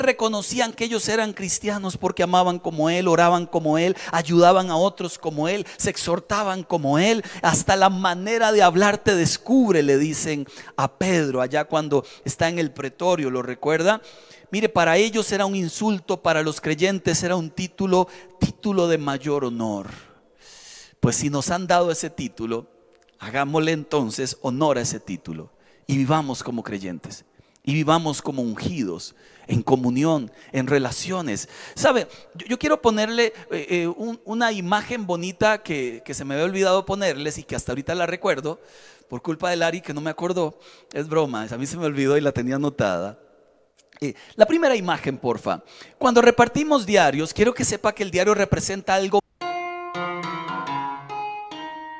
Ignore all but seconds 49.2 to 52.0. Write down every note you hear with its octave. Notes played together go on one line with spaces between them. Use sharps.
F4
F3
E3
F#2
C#3
G#4
D#4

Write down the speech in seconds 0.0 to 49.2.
reconocían que ellos eran cristianos? Porque amaban como Él, oraban como Él, ayudaban a otros como Él, se exhortaban como Él. Hasta la manera de hablar te descubre, le dicen a Pedro allá cuando está en el pretorio, ¿lo recuerda? Mire, para ellos era un insulto, para los creyentes era un título, título de mayor honor. Pues si nos han dado ese título, hagámosle entonces honor a ese título y vivamos como creyentes y vivamos como ungidos, en comunión, en relaciones. ¿Sabe? Yo, quiero ponerle eh, eh, una imagen bonita que, se me había olvidado ponerles y que hasta ahorita la recuerdo por culpa de Lari que no me acordó. Es broma, a mí se me olvidó y la tenía anotada. Eh, la primera imagen, porfa. Cuando repartimos diarios, quiero que sepa que el diario representa algo